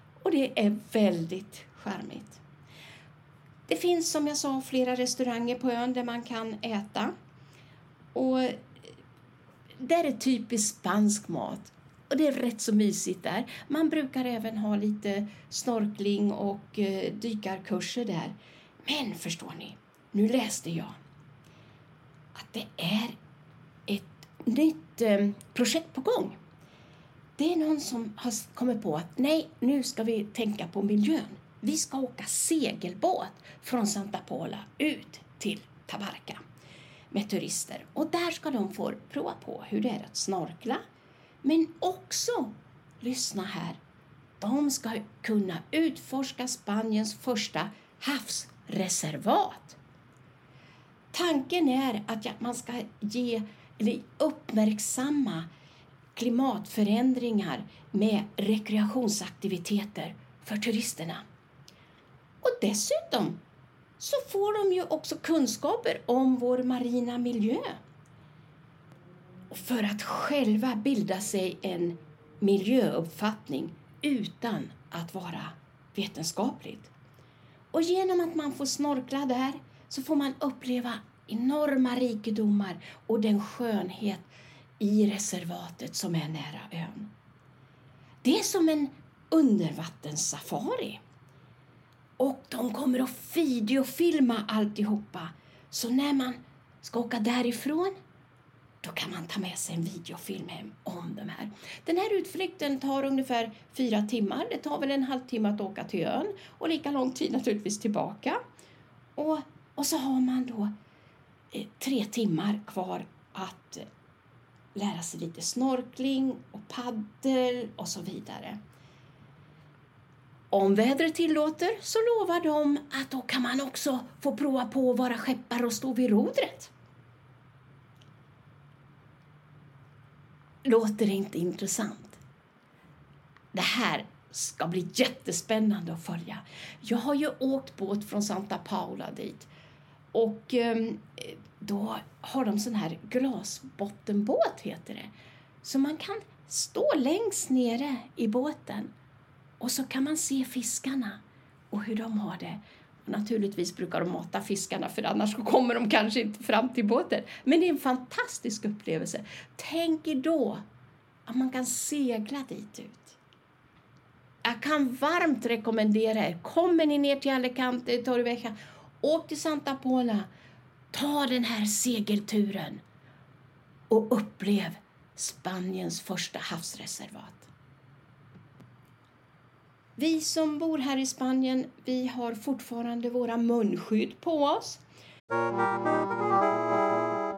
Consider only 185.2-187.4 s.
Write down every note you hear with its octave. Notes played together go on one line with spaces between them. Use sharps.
A#2 A#4 C#5
G3
G4 A#4
A#2
D#4 G4
G3
A#2 A#4
G#4
G3 G4
E4 G#4
A#2
G3
A#2
G3